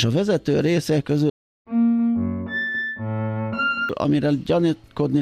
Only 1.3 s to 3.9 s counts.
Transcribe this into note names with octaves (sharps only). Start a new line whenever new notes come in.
A#3
F#2
A6
A2
F6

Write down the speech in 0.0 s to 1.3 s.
a vezető részek közül,